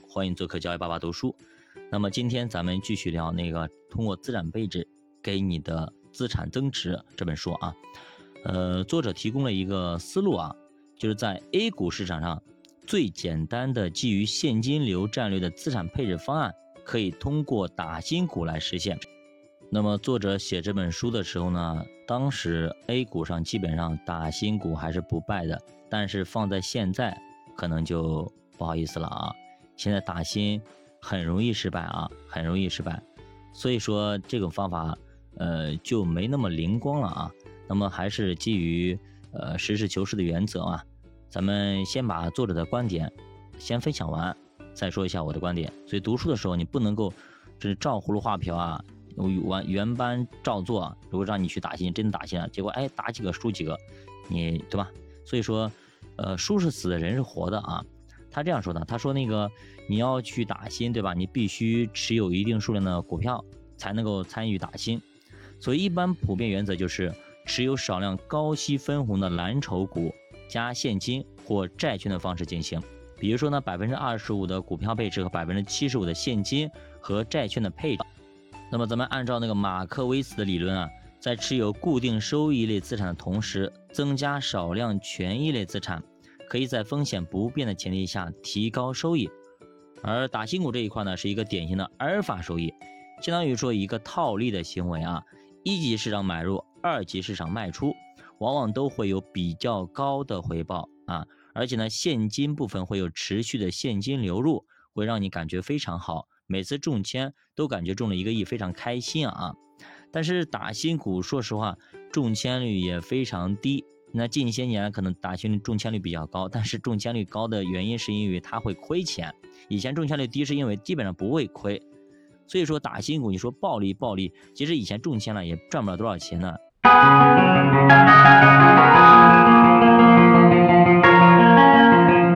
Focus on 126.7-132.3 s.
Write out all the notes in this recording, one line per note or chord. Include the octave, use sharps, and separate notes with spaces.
B3 G#4 B4
C#3
B3
F#3
C#3
C#3
F#3 F5 G#5
C#3 D#5 F#5
F#3 F5 G#5
C#3 D#5 F#5
F#3 F4 G#4
B3 F#4 A#4
F3 G#4 B4
A#3
F3
A#3
F3
A#3
A#3
F3
F3
F3
F3
F3
F3 A#4 C#5
F3
A#3
C#4
A#3
F3
F3